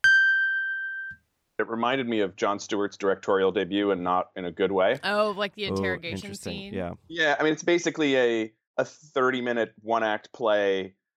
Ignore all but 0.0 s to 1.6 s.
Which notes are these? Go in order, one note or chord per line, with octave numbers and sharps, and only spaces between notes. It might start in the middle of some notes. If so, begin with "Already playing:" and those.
G6